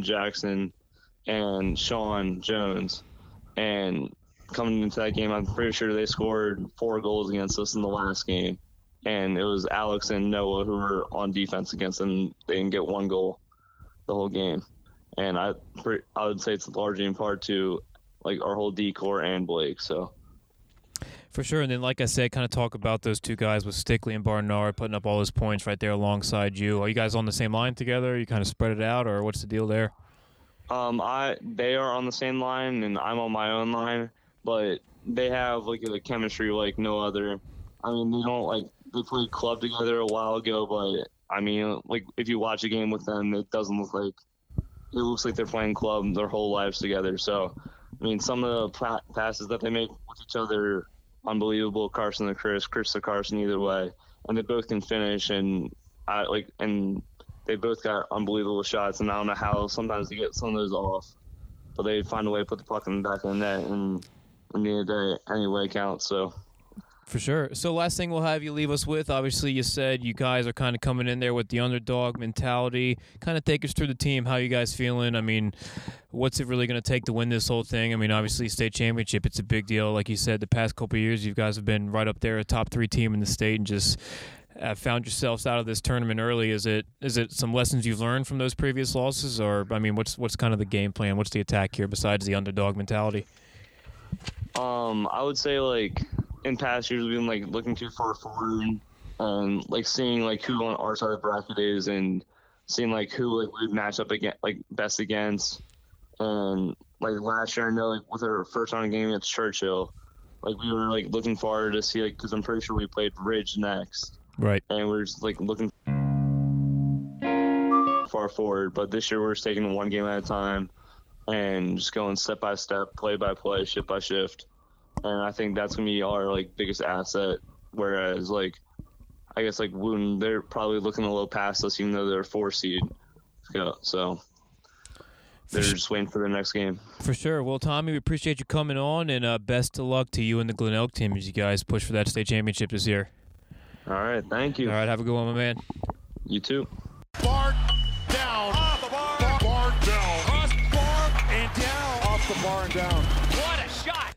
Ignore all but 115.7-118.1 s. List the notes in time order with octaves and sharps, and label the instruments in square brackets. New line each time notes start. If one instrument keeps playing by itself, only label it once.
[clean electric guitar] C#2
C#4 F4 A#4
[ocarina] D6
[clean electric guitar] C#5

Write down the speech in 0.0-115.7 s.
Jackson and Sean Jones, and coming into that game, I'm pretty sure they scored four goals against us in the last game. And it was Alex and Noah who were on defense against them. They didn't get one goal the whole game. and I I would say it's largely in part to like our whole D corps and Blake. So. For sure, and then like I said, kind of talk about those two guys with Stickley and Barnard putting up all those points right there alongside you. Are you guys on the same line together? You kind of spread it out, or what's the deal there? Um, I they are on the same line, and I'm on my own line, but they have like a chemistry like no other. I mean, they don't like they played club together a while ago, but I mean, like if you watch a game with them, it doesn't look like it looks like they're playing club their whole lives together. So, I mean, some of the passes that they make with each other, unbelievable. Carson to Chris, Chris to Carson, either way, and they both can finish. And I like, and they both got unbelievable shots. And I don't know how sometimes they get some of those off, but they find a way to put the puck in the back of the net. And the day, any way counts. So. For sure. So, last thing we'll have you leave us with. Obviously, you said you guys are kind of coming in there with the underdog mentality. Kind of take us through the team. How you guys feeling? I mean, what's it really going to take to win this whole thing? I mean, obviously, state championship. It's a big deal. Like you said, the past couple years, you guys have been right up there, a top three team in the state, and just found yourselves out of this tournament early. Is it is it some lessons you've learned from those previous losses, or I mean, what's what's kind of the game plan? What's the attack here besides the underdog mentality? Um, I would say like in past years we've been like looking too far forward and like seeing like who on our side of the bracket is and seeing like who like we'd match up against like best against. And like last year, I know like with our first round game against Churchill, like we were like looking forward to see like because I'm pretty sure we played Ridge next, right? And we're just like looking